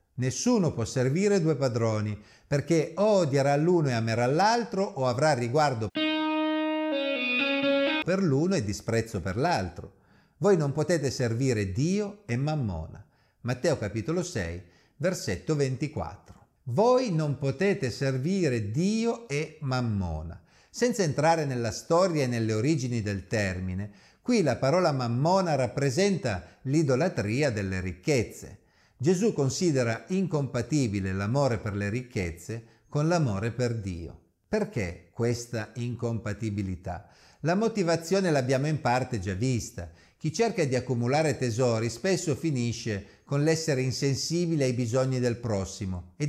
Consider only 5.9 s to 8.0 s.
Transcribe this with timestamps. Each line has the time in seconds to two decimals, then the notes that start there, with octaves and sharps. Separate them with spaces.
5.96 D#4
6.92 C#4
7.16 B3
7.39 C#4
7.63 C#4
7.87 D#4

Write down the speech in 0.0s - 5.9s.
Nessuno può servire due padroni, perché o odierà l'uno e amerà l'altro, o avrà riguardo